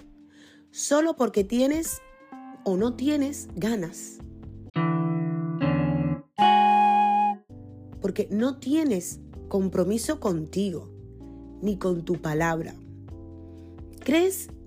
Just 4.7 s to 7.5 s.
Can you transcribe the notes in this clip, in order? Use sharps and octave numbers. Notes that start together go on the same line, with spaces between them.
D3 E3
E2 D3 C#4
G#3 F#4 G#5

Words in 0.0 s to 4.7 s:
solo porque tienes o no tienes ganas,